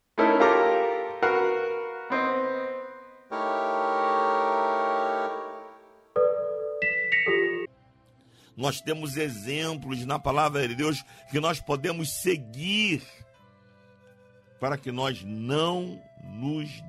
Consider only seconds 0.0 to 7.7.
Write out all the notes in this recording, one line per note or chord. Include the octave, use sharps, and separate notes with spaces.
A3 C#4 D#4 E4 A4 A#4
F4 G4 A4 A#4 A#5 D6
F#4 A#4 B4 F5 F#5
B3 C4 D#5
A3 D#4 E4 G4 A#4 C#5
A4 B4 D5
B6 E7
A#6 B6 C#7 F7
F4 G4 A4